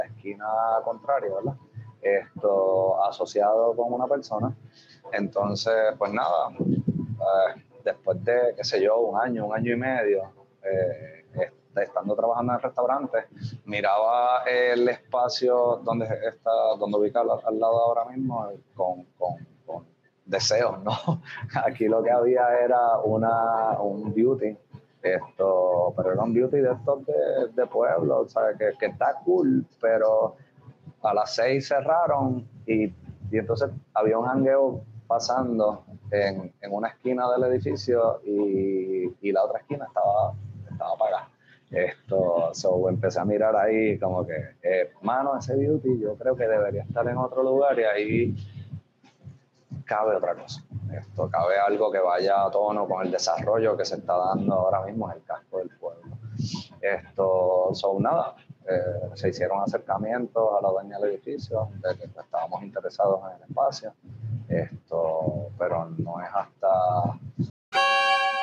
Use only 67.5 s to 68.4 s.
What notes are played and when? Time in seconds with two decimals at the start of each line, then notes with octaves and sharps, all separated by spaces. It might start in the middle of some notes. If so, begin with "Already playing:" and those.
67.73 C#5 G5